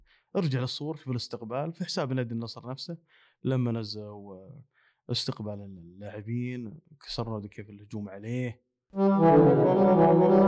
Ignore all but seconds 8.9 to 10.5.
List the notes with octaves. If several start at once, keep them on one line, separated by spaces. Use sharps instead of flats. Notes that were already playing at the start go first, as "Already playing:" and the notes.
G3
E3
D3
C#3
B2
F#3
G3
F#3
E3
F#3
F#3
G3